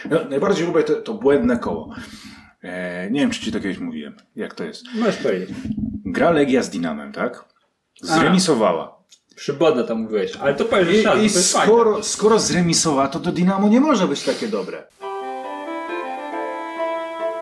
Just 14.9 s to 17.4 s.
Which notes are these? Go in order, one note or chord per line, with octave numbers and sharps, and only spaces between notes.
G4 B4 E5 B5
C4
D4 B4 E5 B5
E4
F4 A4 C5 F5
C4
D4
E4 A4 C5 F5
F4 A4 E5 B5
F4 A4 E5 B5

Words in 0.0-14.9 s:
No, najbardziej lubię to, to błędne koło. E, nie wiem, czy ci to kiedyś mówiłem. Jak to jest? Możesz powiedzieć. Gra Legia z Dinamem, tak? Zremisowała. Przyboda to mówiłeś, ale to powiesz jeszcze raz, i to jest fajne. skoro, skoro zremisowała, to do Dinamo nie może być takie dobre.